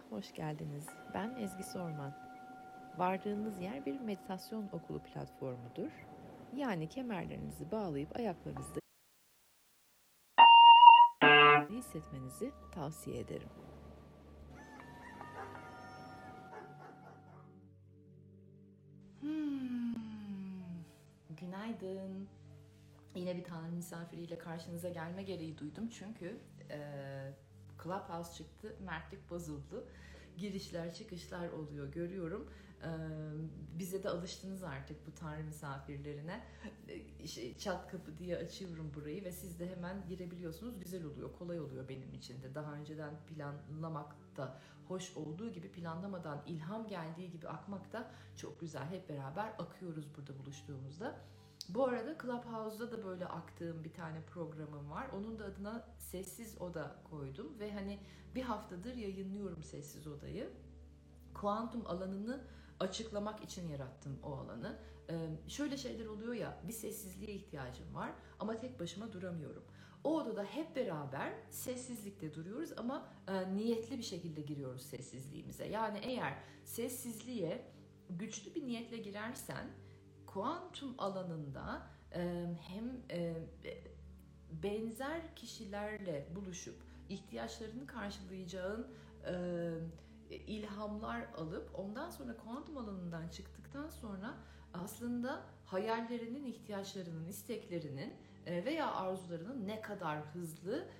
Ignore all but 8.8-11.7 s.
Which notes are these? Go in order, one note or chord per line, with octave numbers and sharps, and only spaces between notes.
A#5
D3